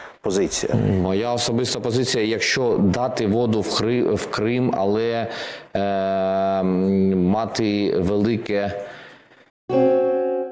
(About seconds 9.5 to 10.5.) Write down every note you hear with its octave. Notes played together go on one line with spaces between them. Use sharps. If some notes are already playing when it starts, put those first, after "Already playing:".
C4 C#4 F#4